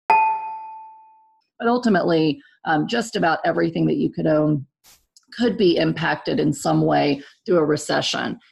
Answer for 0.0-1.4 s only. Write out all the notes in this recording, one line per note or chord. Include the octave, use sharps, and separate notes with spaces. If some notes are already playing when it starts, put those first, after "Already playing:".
A5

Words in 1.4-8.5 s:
But ultimately, um, just about everything that you could own could be impacted in some way through a recession.